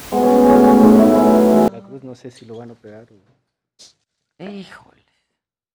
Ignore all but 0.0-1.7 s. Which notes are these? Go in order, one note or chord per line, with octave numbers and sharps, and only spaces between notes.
B2 G#3 B3
C#4
A2 G#3 C#4
C#4
A2 G#3 D#4
E4
B2 F#3 A3 E4
E3 G#3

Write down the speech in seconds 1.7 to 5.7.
Veracruz no sé si lo van a operar o, Híjole.